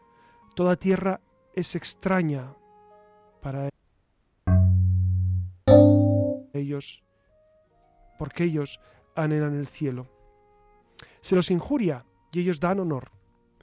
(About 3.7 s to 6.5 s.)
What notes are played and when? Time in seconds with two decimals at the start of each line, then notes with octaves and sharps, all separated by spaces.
4.47 F#2
5.68 G#2 C4 D4